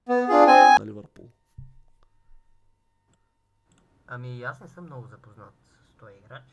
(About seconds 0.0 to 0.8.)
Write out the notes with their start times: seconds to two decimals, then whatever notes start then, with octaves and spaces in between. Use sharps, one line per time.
0.09 B3
0.28 D4 F4 G#4
0.47 C4 G#5